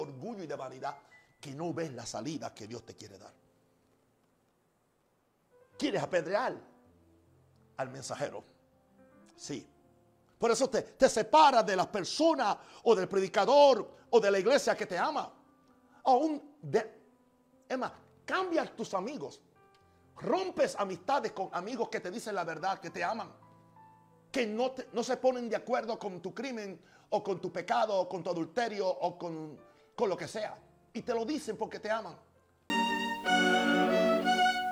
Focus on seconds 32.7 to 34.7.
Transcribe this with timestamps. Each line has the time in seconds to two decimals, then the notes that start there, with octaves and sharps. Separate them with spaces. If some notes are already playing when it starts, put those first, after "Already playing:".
Already playing: G3 A#3 D4 A#5
33.25 F#3 A#3 D4 F#5
33.92 E5
34.24 F#5